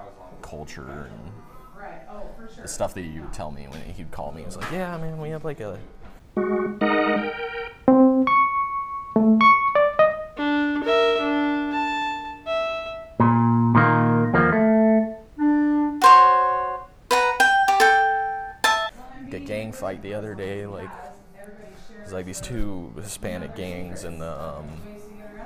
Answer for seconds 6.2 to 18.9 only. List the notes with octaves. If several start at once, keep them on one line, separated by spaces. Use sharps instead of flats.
G#3 F#4
G#3 D#4 A#4 D#5 F#5
A#4 G5
C4
C#6
A3
C#6
D5
D#5
D4
A#4 E5
D4
A5
E5
A#2
A#2 D#3 A#3
D#2 F3 A#3
A3
D4
F#4 C5 C#5
B4 F#5 A#5
G5
G4
A4 G5
E5 A5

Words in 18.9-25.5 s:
a gang fight the other day. Like, it's like these two Hispanic gangs in the um,